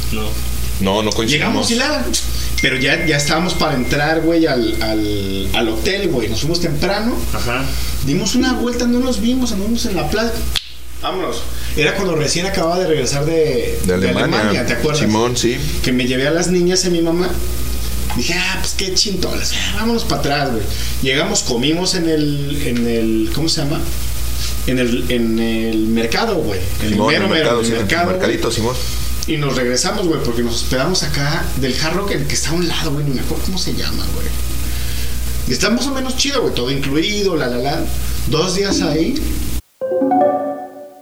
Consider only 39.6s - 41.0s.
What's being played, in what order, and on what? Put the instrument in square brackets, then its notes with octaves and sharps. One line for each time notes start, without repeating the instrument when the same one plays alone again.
[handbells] C5
F#4
C#4
F#5
D5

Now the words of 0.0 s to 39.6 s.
no. No, no coincidimos. Llegamos y nada. Pero ya, ya estábamos para entrar, güey, al, al, al hotel, güey. Nos fuimos temprano. Ajá. Dimos una vuelta, no nos vimos, andamos en la playa. Vámonos. Era cuando recién acababa de regresar de, De Alemania. ¿te acuerdas? Simón, sí. Que me llevé a las niñas y a mi mamá. Dije, ah, pues qué chintolas. Ah, vámonos para atrás, güey. Llegamos, comimos en el, en el, ¿cómo se llama? En el, en el mercado, güey. En el mero, el mercado, el sí, el mercado, güey. mercadito, Simón. Y nos regresamos, güey, porque nos hospedamos acá del jarro que, que está a un lado, güey, ni me acuerdo cómo se llama, güey. Y está más o menos chido, güey, todo incluido, la, la, la. Dos días ahí